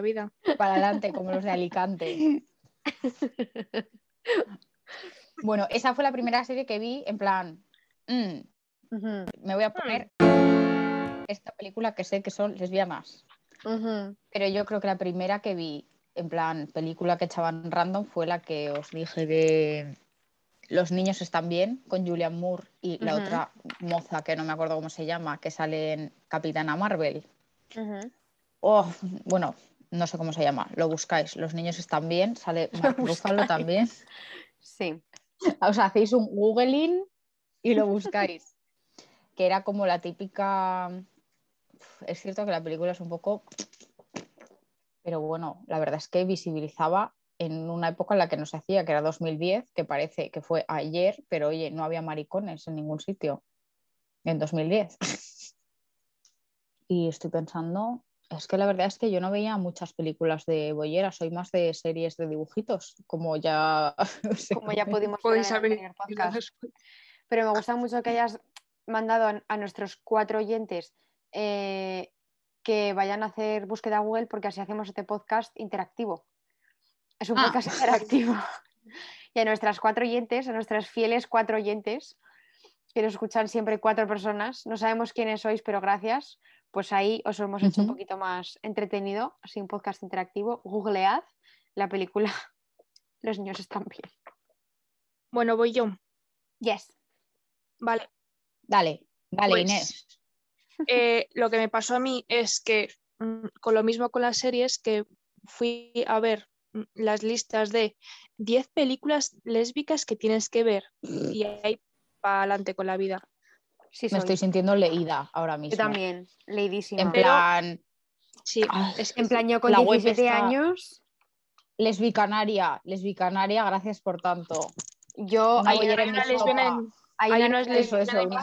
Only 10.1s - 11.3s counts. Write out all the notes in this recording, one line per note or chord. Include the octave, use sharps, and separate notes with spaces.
F3 A3 C#4